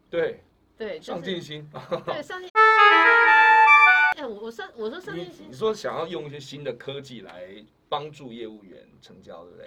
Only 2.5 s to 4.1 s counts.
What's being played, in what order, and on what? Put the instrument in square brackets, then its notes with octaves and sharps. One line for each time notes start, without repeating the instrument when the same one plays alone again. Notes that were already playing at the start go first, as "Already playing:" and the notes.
[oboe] A4
G#4
E4
A#4
A5
D6
F#5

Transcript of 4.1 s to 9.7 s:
哎，我我上我说上进心。你说想要用一些新的科技来帮助业务员成交，对不对？